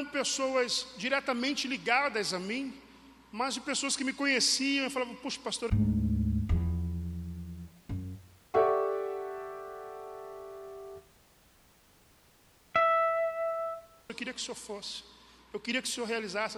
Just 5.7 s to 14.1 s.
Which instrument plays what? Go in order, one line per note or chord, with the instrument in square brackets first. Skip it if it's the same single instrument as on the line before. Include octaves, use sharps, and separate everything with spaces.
[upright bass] D2 G#2
E2 F3
F#2
[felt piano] G4 A4 D5 E5 F#5 C#6
[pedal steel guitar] E5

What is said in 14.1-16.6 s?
eu queria que o senhor fosse. Eu queria que o senhor realizasse